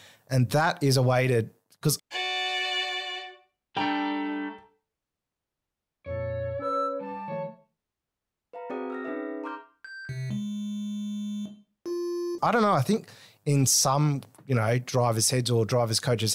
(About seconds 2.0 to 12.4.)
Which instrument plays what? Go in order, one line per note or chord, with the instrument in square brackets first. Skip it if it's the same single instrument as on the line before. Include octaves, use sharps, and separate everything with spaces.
[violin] F#4 D5
[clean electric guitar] G3 A3 [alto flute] D4 [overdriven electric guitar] A4 [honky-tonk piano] G5 A#5
[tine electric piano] F2 A#2 [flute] A4 [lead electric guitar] C#5
[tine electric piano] C#4 B4 [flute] E6
[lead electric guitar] G3 [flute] A5
[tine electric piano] D#3 F3 A3 [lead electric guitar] C#5
[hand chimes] B4 F5 A#5
C4 F#4 G#4 D5 G5 D#6
E6 F6 A#6
C#4 D#4 G#4 B4 E5
A#5 C6 D6 F6 G6
[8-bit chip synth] G6
C3
G#3
F4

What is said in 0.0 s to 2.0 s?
and that is a way to because